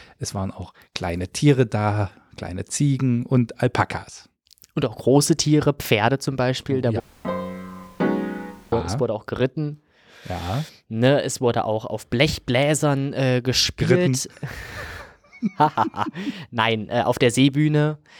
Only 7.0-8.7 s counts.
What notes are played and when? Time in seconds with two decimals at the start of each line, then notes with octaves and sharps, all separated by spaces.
7.25 F#2 C5
8.00 F#3 G#3 B3 C#4 D#4